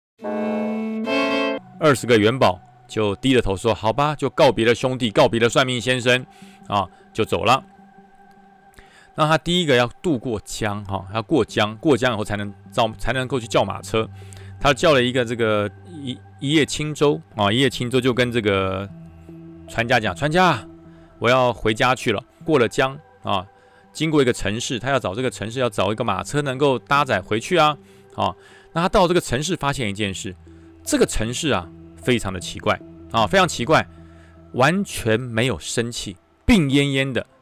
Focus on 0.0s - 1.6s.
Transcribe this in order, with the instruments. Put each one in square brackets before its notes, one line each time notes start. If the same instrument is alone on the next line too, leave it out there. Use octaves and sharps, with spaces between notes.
[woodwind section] G#2 B2 [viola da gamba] A3
[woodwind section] A3 [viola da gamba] C#4 C5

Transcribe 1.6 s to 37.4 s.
二十个元宝，就低着头说：“好吧，就告别了兄弟，告别了算命先生啊，就走了。”那他第一个要渡过江哈，要过江，过江以后才能造，才能够去叫马车。他叫了一个这个一一叶轻舟啊，一叶轻舟就跟这个船家讲：“船家，我要回家去了。过了江啊，经过一个城市，他要找这个城市，要找一个马车能够搭载回去啊。啊，那他到这个城市，发现一件事，这个城市啊，非常的奇怪啊，非常奇怪，完全没有生气，病恹恹的，